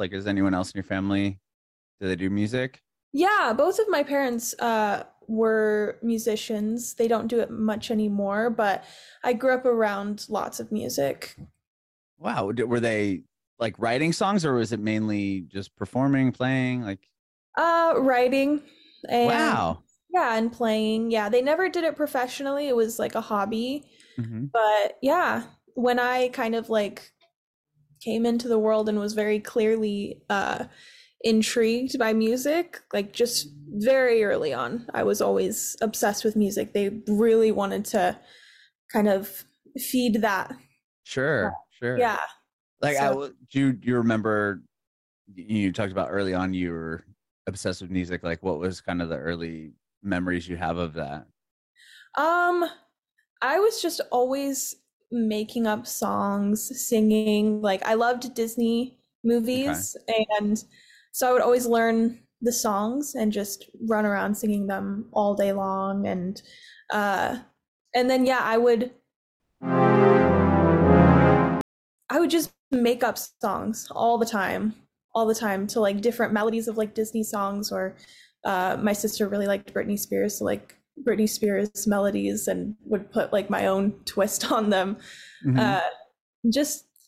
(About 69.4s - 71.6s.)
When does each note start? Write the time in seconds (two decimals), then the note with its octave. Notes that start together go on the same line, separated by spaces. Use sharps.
69.60 C3 F3 G#3 C4 G4
70.18 F2 E3 G3
70.74 E2 C#3 F3 G#3 C4